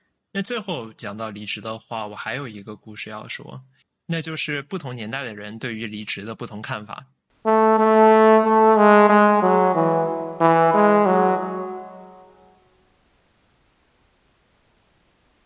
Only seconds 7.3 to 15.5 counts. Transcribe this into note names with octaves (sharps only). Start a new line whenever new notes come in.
A3
A3
A3
G#3
G#3
F#3
E3
E3
G#3
F#3